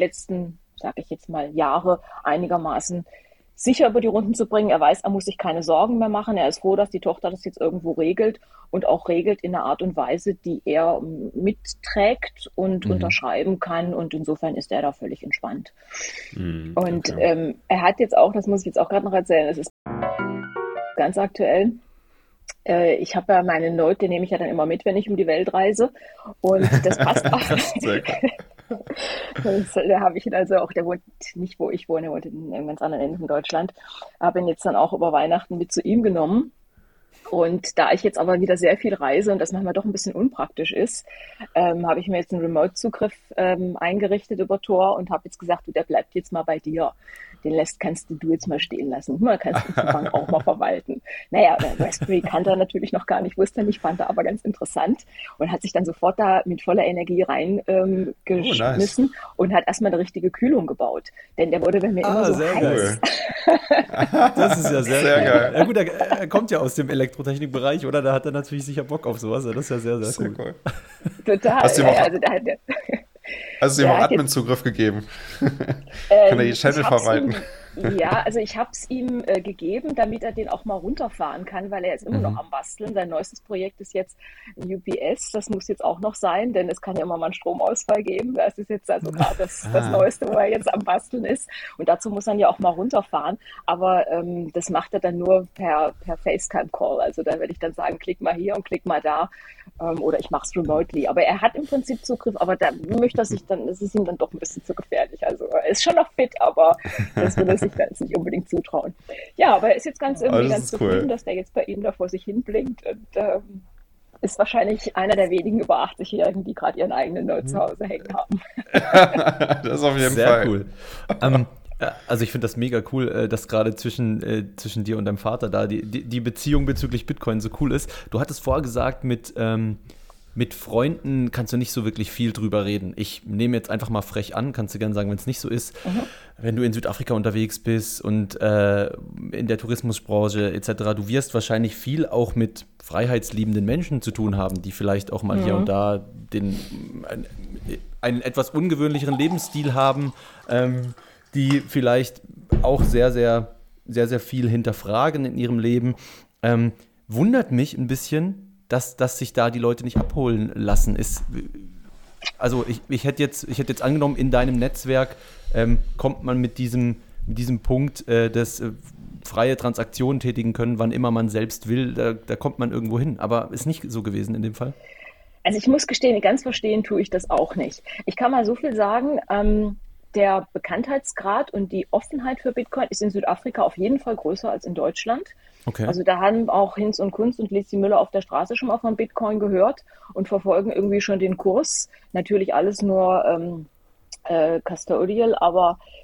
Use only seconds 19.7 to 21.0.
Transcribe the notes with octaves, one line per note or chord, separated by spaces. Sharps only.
C#2 A#2
C#5 D5 E5 F#5 B5 C6
B2 G3 E4 B5 F6 C#7
F#6
F#4 G4 A#4 C#6
D5 F5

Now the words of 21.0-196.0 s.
ganz aktuell. Äh, ich habe ja meine Note, den nehme ich ja dann immer mit, wenn ich um die Welt reise. Und das passt auch. Das, da habe ich ihn also auch, der wohnt nicht, wo ich wohne, wohnt in einem ganz anderen Ende von Deutschland, habe ihn jetzt dann auch über Weihnachten mit zu ihm genommen. Und da ich jetzt aber wieder sehr viel reise und das manchmal doch ein bisschen unpraktisch ist, ähm, habe ich mir jetzt einen Remote-Zugriff ähm, eingerichtet über Tor und habe jetzt gesagt, du, der bleibt jetzt mal bei dir den lässt, kannst du jetzt mal stehen lassen. Man kannst den Zugang auch mal verwalten. Naja, Raspberry kannte er natürlich noch gar nicht, wusste er nicht, fand er aber ganz interessant und hat sich dann sofort da mit voller Energie reingeschmissen ähm, oh, nice. und hat erstmal eine richtige Kühlung gebaut. Denn der wurde bei mir ah, immer so sehr heiß. Geil. das ist ja sehr, sehr geil. geil. Ja gut, er, er, kommt ja aus dem Elektrotechnikbereich, oder? Da hat er natürlich sicher Bock auf sowas. Das ist ja sehr, sehr, sehr cool. cool. Total. Hast du ja, also da hat der sie ja, haben Admin-Zugriff gegeben. Ähm, Kann er die Channel verwalten? Ja, also ich habe es ihm äh, gegeben, damit er den auch mal runterfahren kann, weil er ist immer mhm. noch am Basteln. Sein neuestes Projekt ist jetzt UPS. Das muss jetzt auch noch sein, denn es kann ja immer mal einen Stromausfall geben. Das ist jetzt also gerade das, das ah. Neueste, wo er jetzt am Basteln ist. Und dazu muss er ja auch mal runterfahren. Aber ähm, das macht er dann nur per, per FaceTime-Call. Also da werde ich dann sagen, klick mal hier und klick mal da. Ähm, oder ich mache es remotely. Aber er hat im Prinzip Zugriff, aber da möchte er sich dann, es ist ihm dann doch ein bisschen zu gefährlich. Also er ist schon noch fit, aber das will er sich da jetzt nicht unbedingt zutrauen. Ja, aber er ist jetzt ganz irgendwie ganz zufrieden, cool. dass der jetzt bei ihm da vor sich hin blinkt und ähm, ist wahrscheinlich einer der wenigen über 80-Jährigen, die gerade ihren eigenen Nerd zu Hause hängen haben. das ist auf jeden Sehr Fall. cool. Um, also ich finde das mega cool, äh, dass gerade zwischen, äh, zwischen dir und deinem Vater da die, die, die, Beziehung bezüglich Bitcoin so cool ist. Du hattest vorher gesagt, mit, ähm, mit Freunden kannst du nicht so wirklich viel drüber reden. Ich nehme jetzt einfach mal frech an, kannst du gerne sagen, wenn es nicht so ist. Mhm. Wenn du in Südafrika unterwegs bist und äh, in der Tourismusbranche etc., du wirst wahrscheinlich viel auch mit freiheitsliebenden Menschen zu tun haben, die vielleicht auch mal mhm. hier und da den, einen, einen etwas ungewöhnlicheren Lebensstil haben, ähm, die vielleicht auch sehr, sehr, sehr, sehr viel hinterfragen in ihrem Leben. Ähm, wundert mich ein bisschen, dass, dass sich da die Leute nicht abholen lassen. Ist, also ich, ich, hätte jetzt, ich hätte jetzt angenommen, in deinem Netzwerk ähm, kommt man mit diesem, mit diesem Punkt äh, des äh, freie Transaktionen tätigen können, wann immer man selbst will, da, da kommt man irgendwo hin. Aber ist nicht so gewesen in dem Fall? Also ich muss gestehen, ganz verstehen tue ich das auch nicht. Ich kann mal so viel sagen, ähm, der Bekanntheitsgrad und die Offenheit für Bitcoin ist in Südafrika auf jeden Fall größer als in Deutschland. Okay. Also da haben auch Hinz und Kunst und Lizzie Müller auf der Straße schon mal von Bitcoin gehört und verfolgen irgendwie schon den Kurs. Natürlich alles nur ähm, äh, custodial, aber